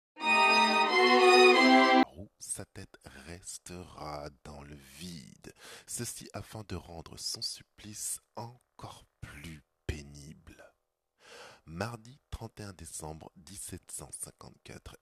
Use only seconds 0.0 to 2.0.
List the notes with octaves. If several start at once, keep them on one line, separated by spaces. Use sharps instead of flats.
A3 D#4 G4 D#6
B3 F#4 A4 C6
D#6
C4 E4 G4 C6